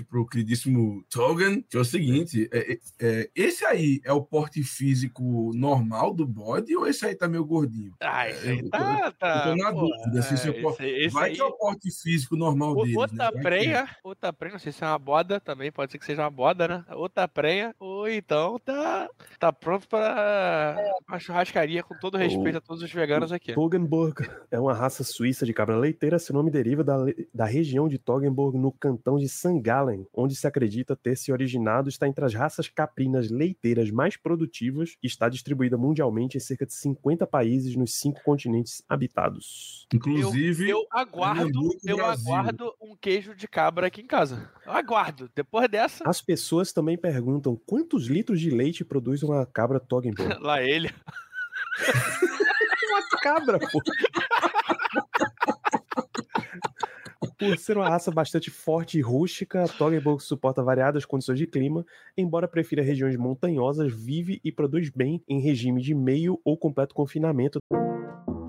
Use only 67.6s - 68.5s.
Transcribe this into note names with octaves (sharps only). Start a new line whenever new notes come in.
D3 F3 A#3
E2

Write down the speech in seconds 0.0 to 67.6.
para o queridíssimo Togan, que é o seguinte: é- é- é, esse aí é o porte físico normal do bode ou esse aí tá meio gordinho? Ah, esse aí eu tá. tá eu tô na pô, dúvida se esse é esse, Vai aí, que é o porte físico normal o- deles. outra né? Vai que- prenha, outra prenha, não sei se é uma boda também, pode ser que seja uma boda, né? Outra prenha, ou então tá, tá pronto para uma churrascaria com todo respeito a todos os veganos aqui. Toggenburg é uma raça suíça de cabra leiteira. Seu nome deriva da, da região de Toggenburg, no cantão de St. Gallen, onde se acredita ter se originado. Está entre as raças caprinas leiteiras mais produtivas e está distribuída mundialmente em cerca de 50 países nos cinco continentes habitados. Inclusive, Eu aguardo, Pernambuco, eu Brasil. aguardo um queijo de cabra aqui em casa. Eu aguardo. Depois dessa, As pessoas também perguntam quantos litros de leite produz uma cabra Toggenburg. lá ele. uma cabra, pô. Por ser uma raça bastante forte e rústica, a Toggenburg suporta variadas condições de clima, embora prefira regiões montanhosas, vive e produz bem em regime de meio ou completo confinamento,